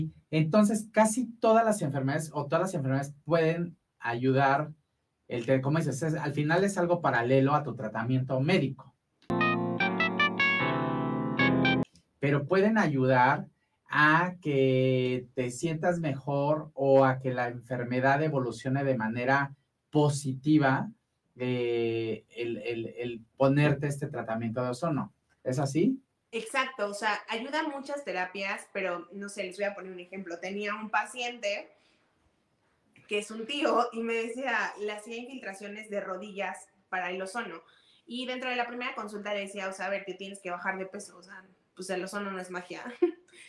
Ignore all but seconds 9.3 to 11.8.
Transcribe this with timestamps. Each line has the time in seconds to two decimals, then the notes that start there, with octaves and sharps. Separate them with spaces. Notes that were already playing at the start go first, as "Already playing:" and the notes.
Already playing: A#2 F3 A3 C4
9.41 D#5
9.80 A2 F#3 A#3 C#4 G5
10.00 E5
10.20 D5
10.40 C#5
10.59 D2 C3 E3 A3 C4
11.39 F2 C3 E3 G#3 C#5
11.65 G5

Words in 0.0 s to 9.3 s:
entonces casi todas las enfermedades o todas las enfermedades pueden ayudar, el, como dices, al final es algo paralelo a tu tratamiento médico,